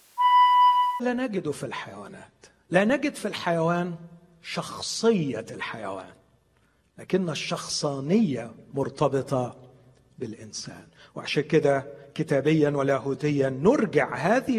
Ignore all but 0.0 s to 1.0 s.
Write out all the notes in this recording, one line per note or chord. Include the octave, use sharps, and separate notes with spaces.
B5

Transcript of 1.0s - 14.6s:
لا نجده في الحيوانات. لا نجد في الحيوان شخصية الحيوان لكن الشخصانية مرتبطة بالإنسان. وعشان كده كتابيا ولاهوتيا نرجع هذه